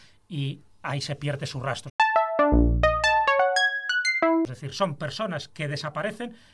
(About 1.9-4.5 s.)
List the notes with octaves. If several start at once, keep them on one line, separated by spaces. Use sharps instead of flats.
A5
E5
D4
A#1
D#5
A5
C#5
F#5
G#6
F#6
C7
E4